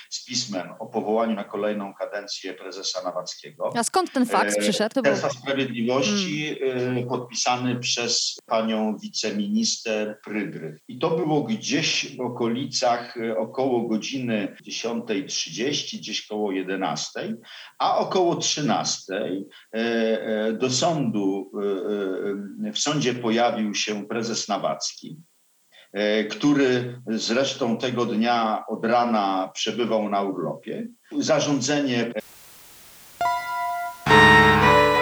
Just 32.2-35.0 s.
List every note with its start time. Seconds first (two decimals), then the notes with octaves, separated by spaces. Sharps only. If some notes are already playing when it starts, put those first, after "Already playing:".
33.21 F5 B5
34.06 D2 G#2 A4 A#5
34.61 D3 B4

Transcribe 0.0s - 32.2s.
z pismem o powołaniu na kolejną kadencję prezesa Nawackiego. A skąd ten faks e, przyszedł? Ministerstwa. Sprawiedliwości hmm. podpisany przez panią wiceminister Frydrych. I to było gdzieś w okolicach e, około godziny 10.30, gdzieś koło 11, a około 13 do sądu, w sądzie pojawił się prezes Nawacki. E, który zresztą tego dnia od rana przebywał na urlopie. Zarządzenie